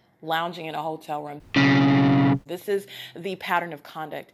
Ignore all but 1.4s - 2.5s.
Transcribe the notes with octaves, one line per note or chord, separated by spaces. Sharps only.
B1 C#3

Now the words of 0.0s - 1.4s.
lounging in a hotel room.